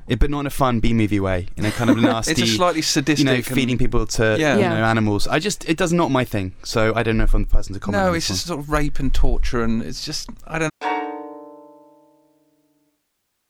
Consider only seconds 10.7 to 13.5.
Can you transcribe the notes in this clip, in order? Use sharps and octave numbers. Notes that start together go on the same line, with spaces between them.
D3 D#3 C#5 A#5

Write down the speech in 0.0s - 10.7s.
it, but not in a fun B movie way, in a kind of nasty. it's a slightly sadistic. you know, feeding people to Yeah. you Yeah. know animals. I just it does not my thing. So I don't know if I'm the person to comment. No, on it's this just sort of rape and torture, and it's just I don't